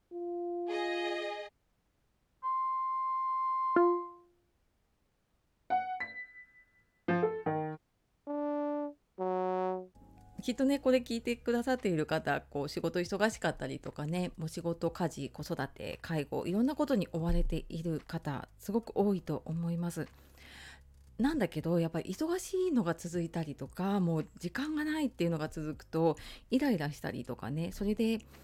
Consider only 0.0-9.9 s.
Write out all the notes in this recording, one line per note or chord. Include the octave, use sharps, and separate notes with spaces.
F4
G#4 D#5
C6
F4
F#5
B6
F3
A4
D#3
D4
F#3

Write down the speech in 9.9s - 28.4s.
きっとねこれ聞いてくださっている方こう仕事忙しかったりとかねもう仕事家事子育て介護いろんなことに追われている方すごく多いと思います。なんだけどやっぱり忙しいのが続いたりとかもう時間がないっていうのが続くとイライラしたりとかねそれで